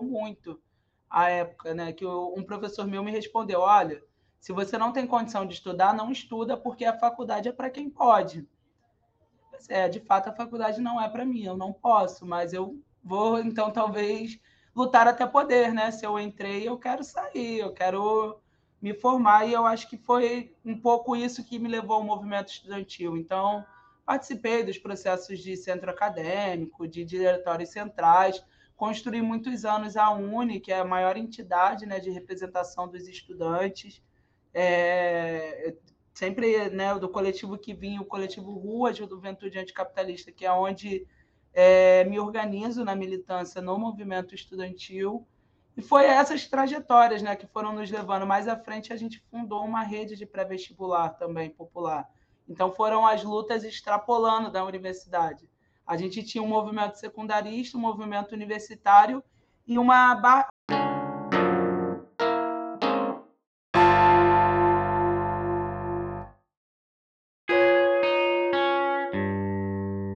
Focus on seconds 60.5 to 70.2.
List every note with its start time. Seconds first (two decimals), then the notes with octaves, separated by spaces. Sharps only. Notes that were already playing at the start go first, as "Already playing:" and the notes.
60.69 C#2 D3 C#4
61.32 F#2 A#2 D3 F3 F#3 D#4
62.20 A#3 E4 A#4
62.82 G#3 A#3 C4 C#4 D#4
63.74 G1 F4 A5
67.49 F4 G#4 B4 C#5
68.03 D#4
68.53 C#4
69.13 G2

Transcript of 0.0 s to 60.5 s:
muito à época, né? Que um professor meu me respondeu: olha, se você não tem condição de estudar, não estuda, porque a faculdade é para quem pode. é, de fato a faculdade não é para mim, eu não posso, mas eu vou então talvez lutar até poder, né? Se eu entrei, eu quero sair, eu quero me formar, e eu acho que foi um pouco isso que me levou ao movimento estudantil. Então, participei dos processos de centro acadêmico, de diretórios centrais, construí muitos anos a UNE, que é a maior entidade né, de representação dos estudantes, é, sempre né, do coletivo que vinha, o coletivo Rua de Juventude Anticapitalista, que é onde é, me organizo na militância no movimento estudantil, e foi essas trajetórias né, que foram nos levando. Mais à frente, a gente fundou uma rede de pré-vestibular também popular. Então, foram as lutas extrapolando da universidade. A gente tinha um movimento secundarista, um movimento universitário e uma, bar